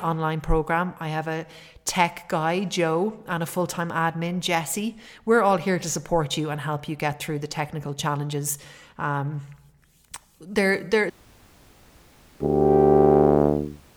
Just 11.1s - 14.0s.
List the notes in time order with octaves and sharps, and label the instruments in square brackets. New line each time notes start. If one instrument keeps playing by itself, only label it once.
[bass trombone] D2 [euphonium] G4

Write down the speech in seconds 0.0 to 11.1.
online program, I have a tech guy, Joe, and a full time admin, Jesse. We're all here to support you and help you get through the technical challenges. Um, there, there,